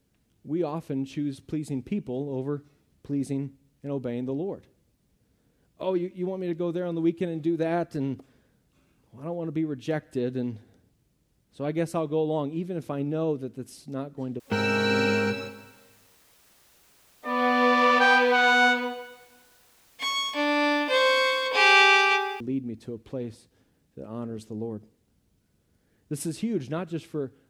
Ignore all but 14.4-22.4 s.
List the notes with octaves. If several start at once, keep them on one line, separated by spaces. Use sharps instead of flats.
G#2 C3 C#4 A#4 G5 E6 F#6
B3 D5
G5
F#5
C#6
D4
C5 C#6
G4 G#4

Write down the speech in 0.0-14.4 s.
we often choose pleasing people over pleasing and obeying the Lord. Oh, you, you want me to go there on the weekend and do that? And well, I don't want to be rejected. And so I guess I'll go along, even if I know that that's not going to